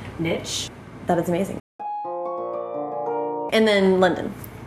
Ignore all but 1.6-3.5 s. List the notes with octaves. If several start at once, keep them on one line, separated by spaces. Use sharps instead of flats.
G#5
F3
C#6
A#2
D5
D3
G#5
A#4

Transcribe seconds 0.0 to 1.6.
niche. That is amazing.